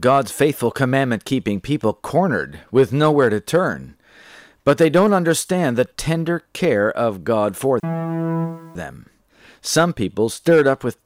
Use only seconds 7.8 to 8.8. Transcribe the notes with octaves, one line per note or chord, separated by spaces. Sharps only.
E3